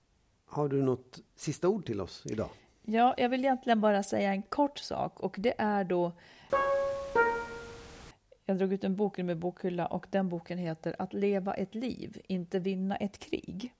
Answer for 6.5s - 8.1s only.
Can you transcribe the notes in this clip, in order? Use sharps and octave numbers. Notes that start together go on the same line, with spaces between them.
C#5
A#4